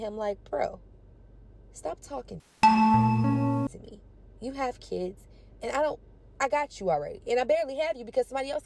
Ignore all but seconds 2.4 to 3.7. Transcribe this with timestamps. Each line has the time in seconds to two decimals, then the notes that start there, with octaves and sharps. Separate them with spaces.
2.63 A3 A5
2.94 A#2
3.24 C#4